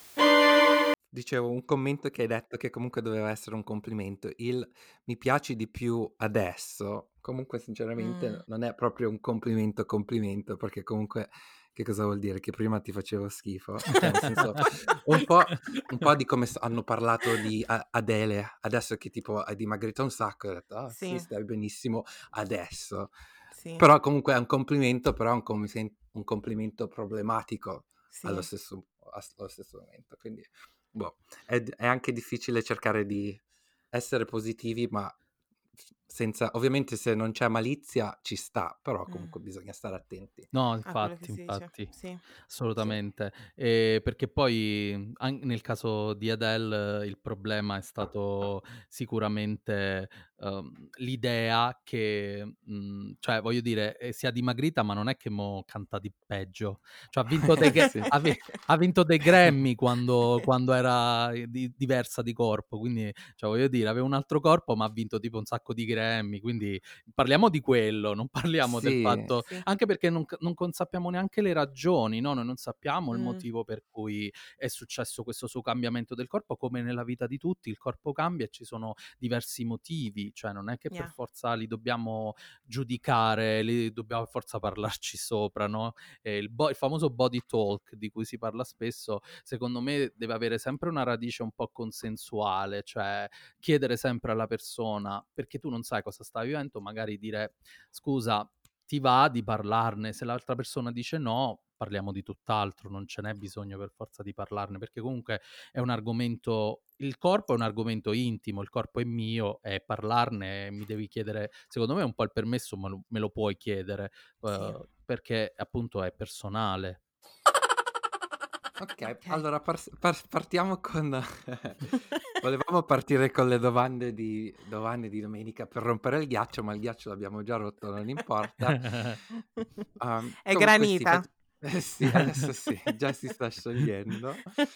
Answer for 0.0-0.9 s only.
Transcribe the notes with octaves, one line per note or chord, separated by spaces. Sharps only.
D4 D#4 B4 D5 C6